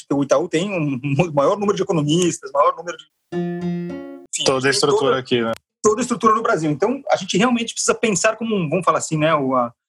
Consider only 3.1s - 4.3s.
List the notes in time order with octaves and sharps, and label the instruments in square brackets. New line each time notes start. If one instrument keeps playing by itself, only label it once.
[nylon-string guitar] F3 F4
F3
C#4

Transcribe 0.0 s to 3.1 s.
O Itaú tem um maior número de economistas, maior número de.